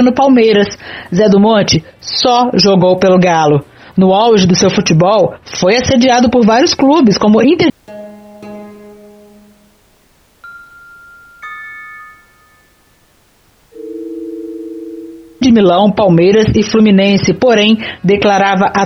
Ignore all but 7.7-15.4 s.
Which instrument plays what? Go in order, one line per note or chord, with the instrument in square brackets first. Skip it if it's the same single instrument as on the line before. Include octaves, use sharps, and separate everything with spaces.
[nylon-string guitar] G#3
G#3
[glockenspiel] F6
D#6 A6 C#7
[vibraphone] D#4 E4 A4 A#4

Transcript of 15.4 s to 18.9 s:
de Milão, Palmeiras e Fluminense, porém declarava a